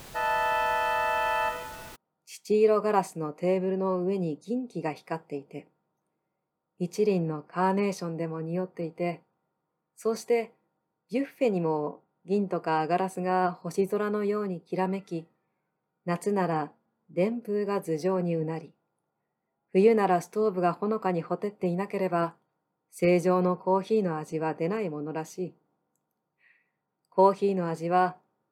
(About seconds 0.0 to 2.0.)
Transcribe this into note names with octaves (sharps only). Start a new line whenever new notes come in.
B4 D#5 E5 A5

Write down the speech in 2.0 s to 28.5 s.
父色ガラスのテーブルの上に銀気が光っていて、一輪のカーネーションでも匂っていて、そしてビュッフェにも銀とかガラスが星空のようにきらめき、夏なら電風が頭上にうなり、冬ならストーブがほのかにほてっていなければ、正常のコーヒーの味は出ないものらしい。コーヒーの味は